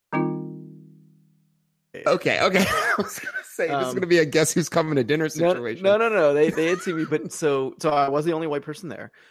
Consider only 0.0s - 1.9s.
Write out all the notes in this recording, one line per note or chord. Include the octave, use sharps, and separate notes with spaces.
D#3 G3 C4 D#4 F4